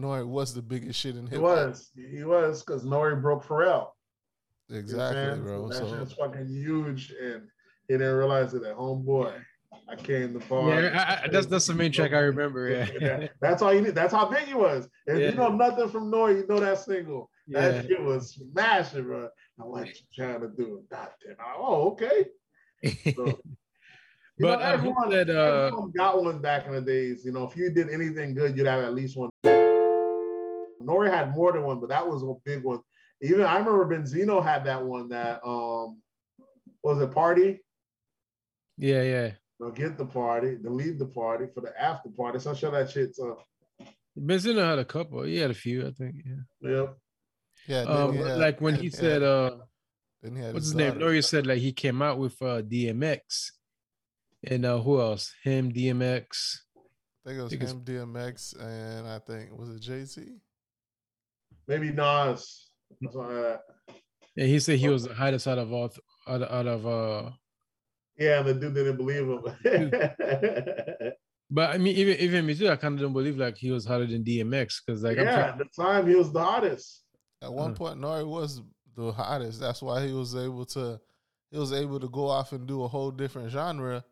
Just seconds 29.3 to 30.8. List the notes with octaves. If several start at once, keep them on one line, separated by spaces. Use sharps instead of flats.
F4 G#4 A4 C#5 F5